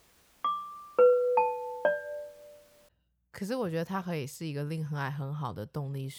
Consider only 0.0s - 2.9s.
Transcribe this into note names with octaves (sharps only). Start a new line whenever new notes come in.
D6
B4
A5
D5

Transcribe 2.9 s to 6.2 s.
可是我觉得他可以是一个令很爱很好的动力是。